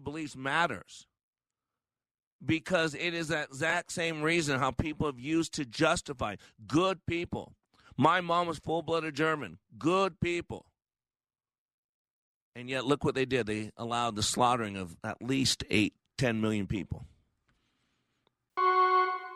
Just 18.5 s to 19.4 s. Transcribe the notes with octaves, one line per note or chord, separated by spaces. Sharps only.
F#4 C6 C#6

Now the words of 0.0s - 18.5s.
beliefs matters. Because it is that exact same reason how people have used to justify good people my mom was full blooded German. Good people. And yet, look what they did. They allowed the slaughtering of at least eight, ten million people.